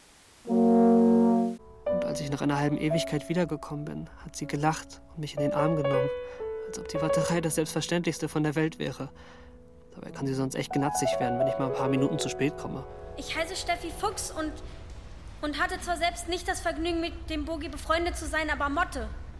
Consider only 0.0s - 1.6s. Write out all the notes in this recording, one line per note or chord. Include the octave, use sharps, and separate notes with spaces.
F#3 A#3